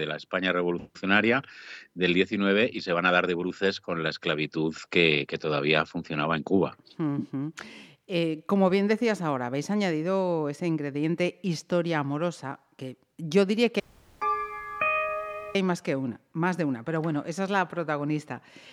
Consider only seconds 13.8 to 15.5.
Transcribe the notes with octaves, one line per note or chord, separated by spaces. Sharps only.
G#4 D6
D#5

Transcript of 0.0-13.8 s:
la España revolucionaria del 19 y se van a dar de bruces con la esclavitud que, todavía funcionaba en Cuba. Eh, como bien decías ahora, habéis añadido ese ingrediente historia amorosa, que yo diría que